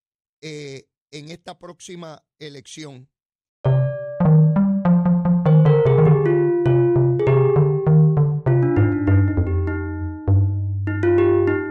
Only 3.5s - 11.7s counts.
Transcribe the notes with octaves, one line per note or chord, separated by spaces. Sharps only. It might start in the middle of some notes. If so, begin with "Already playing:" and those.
C3 D5
F3
D#3
G3
F3
F3
F3
D#3 C5
D3 A#4
C3 G#4
D#3
D3 G4
F4
C3 F4
C3
G#4
C3 G4
D3
D#3
D3
C3 F4
D4
G#2 D#4
D4
G2 D#4
D#4
F2
G4
D#4
G2
D#4
F4
G4
D#4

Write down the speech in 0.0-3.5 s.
eh, en esta próxima elección.